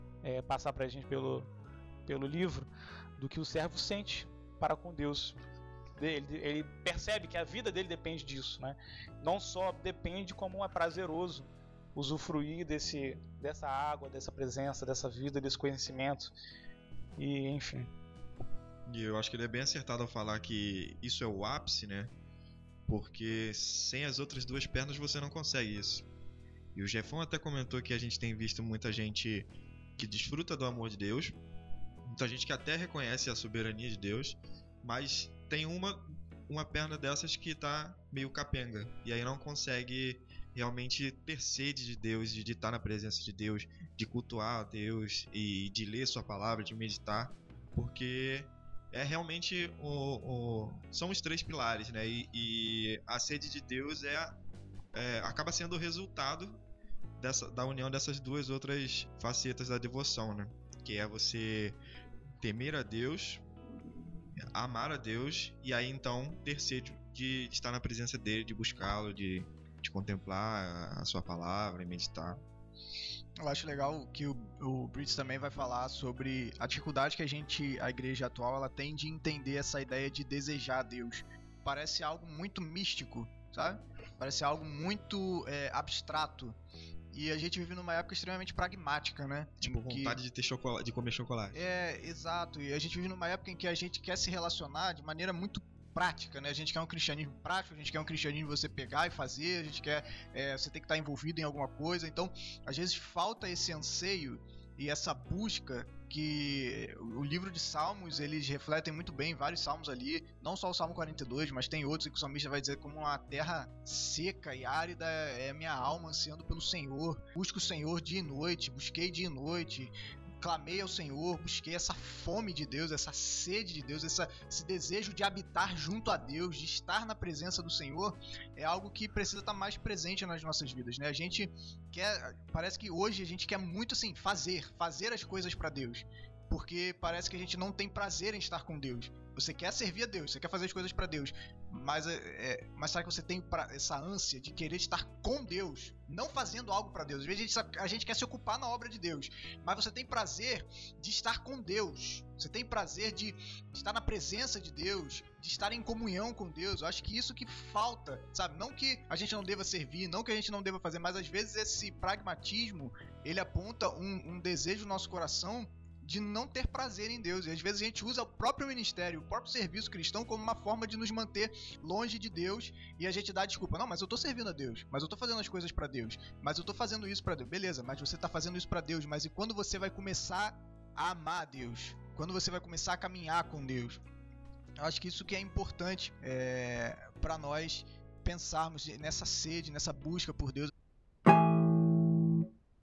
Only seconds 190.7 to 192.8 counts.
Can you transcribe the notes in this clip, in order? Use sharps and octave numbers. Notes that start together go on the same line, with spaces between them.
A2 E3 G4 G#5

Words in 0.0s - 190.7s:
é, passar para a gente pelo, pelo livro, do que o servo sente para com Deus. Ele, ele percebe que a vida dele depende disso, né? Não só depende como é prazeroso usufruir desse, dessa água, dessa presença, dessa vida, desse conhecimento. E enfim. E eu acho que ele é bem acertado ao falar que isso é o ápice, né? Porque sem as outras duas pernas você não consegue isso. E o Jefão até comentou que a gente tem visto muita gente que desfruta do amor de Deus, muita gente que até reconhece a soberania de Deus, mas tem uma, uma perna dessas que tá meio capenga. E aí não consegue realmente ter sede de Deus, de estar na presença de Deus, de cultuar a Deus e de ler Sua palavra, de meditar, porque é realmente o, o são os três pilares, né? E, e a sede de Deus é, é, acaba sendo o resultado dessa, da união dessas duas outras facetas da devoção, né? Que é você temer a Deus, amar a Deus e aí então ter sede de, de estar na presença dele, de buscá-lo, de, de contemplar a sua palavra e meditar. Eu acho legal que o, o Brits também vai falar sobre a dificuldade que a gente, a igreja atual, ela tem de entender essa ideia de desejar Deus. Parece algo muito místico, sabe? Parece algo muito é, abstrato. E a gente vive numa época extremamente pragmática, né? Tipo, que- vontade de, ter chocolate, de comer chocolate. É, exato. E a gente vive numa época em que a gente quer se relacionar de maneira muito prática, né? A gente quer um cristianismo prático, a gente quer um cristianismo você pegar e fazer, a gente quer é, você tem que estar envolvido em alguma coisa. Então, às vezes falta esse anseio e essa busca que o livro de Salmos eles refletem muito bem vários salmos ali, não só o Salmo 42, mas tem outros que o salmista vai dizer como uma terra seca e árida é minha alma ansiando pelo Senhor. Busco o Senhor dia e noite, busquei dia e noite, clamei ao Senhor, busquei essa fome de Deus, essa sede de Deus, essa, esse desejo de habitar junto a Deus, de estar na presença do Senhor, é algo que precisa estar mais presente nas nossas vidas, né? A gente quer, parece que hoje a gente quer muito assim fazer, fazer as coisas para Deus, porque parece que a gente não tem prazer em estar com Deus. Você quer servir a Deus, você quer fazer as coisas para Deus, mas, é, é, mas será que você tem pra- essa ânsia de querer estar com Deus, não fazendo algo para Deus? Às vezes a gente, a gente quer se ocupar na obra de Deus, mas você tem prazer de estar com Deus, você tem prazer de, de estar na presença de Deus, de estar em comunhão com Deus. Eu acho que isso que falta, sabe? Não que a gente não deva servir, não que a gente não deva fazer, mas às vezes esse pragmatismo ele aponta um, um desejo no nosso coração de não ter prazer em Deus. E às vezes a gente usa o próprio ministério, o próprio serviço cristão como uma forma de nos manter longe de Deus e a gente dá desculpa. Não, mas eu tô servindo a Deus, mas eu tô fazendo as coisas pra Deus, mas eu tô fazendo isso pra Deus. Beleza, mas você tá fazendo isso pra Deus, mas e quando você vai começar a amar Deus? Quando você vai começar a caminhar com Deus? Eu acho que isso que é importante é, para nós pensarmos nessa sede, nessa busca por Deus.